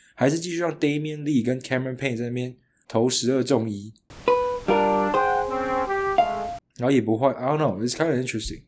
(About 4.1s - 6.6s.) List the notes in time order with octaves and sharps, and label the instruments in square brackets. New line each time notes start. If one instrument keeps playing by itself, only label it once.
[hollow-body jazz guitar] B4
[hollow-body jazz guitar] G3 F4 A#4 [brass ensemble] D4
[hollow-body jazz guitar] G#4 C5 [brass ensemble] F#5 G5
[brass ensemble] C4 C#4
G4
[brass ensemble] G#3 A3 [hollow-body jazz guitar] F5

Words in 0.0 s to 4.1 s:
还是继续让 Damian Lee 跟 Cameron Payne 在那边 投十二中一，